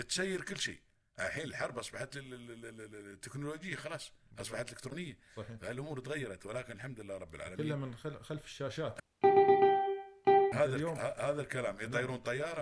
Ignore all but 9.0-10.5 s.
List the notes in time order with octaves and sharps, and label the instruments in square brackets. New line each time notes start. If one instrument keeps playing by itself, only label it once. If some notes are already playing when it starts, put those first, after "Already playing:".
[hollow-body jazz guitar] G4
G4
G4
G4
G4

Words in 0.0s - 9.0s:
تسير كل شيء. الحين الحرب أصبحت ال- ال- ال- ال- التكنولوجيا خلاص أصبحت إلكترونية. صحيح. فالأمور تغيرت ولكن الحمد لله رب كلها العالمين من خل- خلف الشاشات.